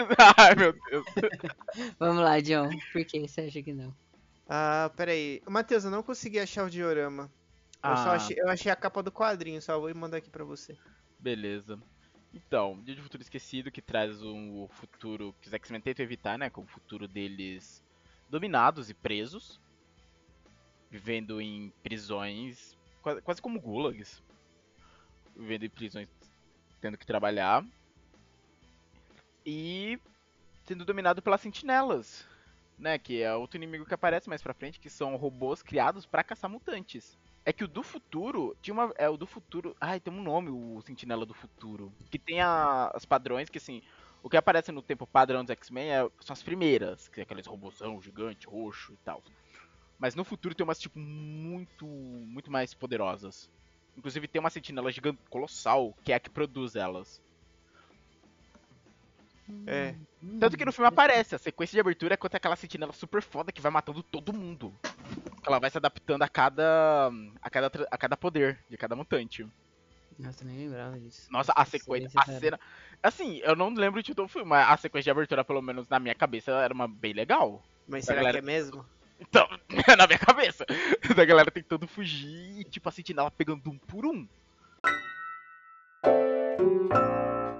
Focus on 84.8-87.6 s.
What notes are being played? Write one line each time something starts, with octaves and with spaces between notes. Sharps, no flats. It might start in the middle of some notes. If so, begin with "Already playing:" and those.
E6 F#6 A#6 B6
C4 A4 C#5 D5 E5 F#5
F#3 G3
A#1 C4 E6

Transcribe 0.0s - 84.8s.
Ai meu Deus. Vamos lá, John. Por que você acha que não? Ah, peraí. Matheus, eu não consegui achar o diorama. Eu só Ah. achei, eu achei a capa do quadrinho, só vou mandar aqui pra você. Beleza. Então, Dia de Futuro Esquecido, que traz um o futuro que os X-Men tentam evitar, né? Com o futuro deles dominados e presos. Vivendo em prisões, quase, quase como gulags. Vivendo em prisões, tendo que trabalhar. E sendo dominado pelas sentinelas, né? Que é outro inimigo que aparece mais pra frente, que são robôs criados pra caçar mutantes. É que o do futuro tinha uma. É, o do futuro. Ai, tem um nome, o Sentinela do Futuro. Que tem a, as padrões que assim. O que aparece no tempo padrão dos X-Men é- são as primeiras, que é aqueles robôzão gigante, roxo e tal. Mas no futuro tem umas, tipo, muito. muito mais poderosas. Inclusive tem uma sentinela gigante colossal, que é a que produz elas. É. Tanto que no filme aparece, a sequência de abertura é contra aquela sentinela super foda que vai matando todo mundo. Que ela vai se adaptando a cada. a cada, a cada poder de cada mutante. Nossa, nem lembrava disso. Nossa, a sequência. A cena. Assim, eu não lembro de todo o filme, mas a sequência de abertura, pelo menos na minha cabeça, era uma bem legal. Mas será galera- que é mesmo? Então, na minha cabeça. Da galera tentando fugir e, tipo, a sentinela pegando um por um.